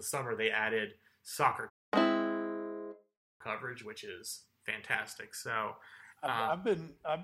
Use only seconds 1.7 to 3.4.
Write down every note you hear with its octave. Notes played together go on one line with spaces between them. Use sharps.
G#3 C4 E4